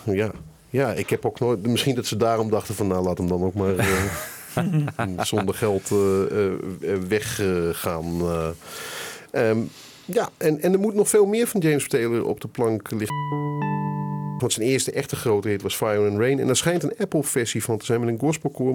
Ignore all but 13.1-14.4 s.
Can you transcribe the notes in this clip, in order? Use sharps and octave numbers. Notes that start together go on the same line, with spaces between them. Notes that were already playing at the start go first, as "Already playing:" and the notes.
Already playing: D3 B5
D3
G3 A5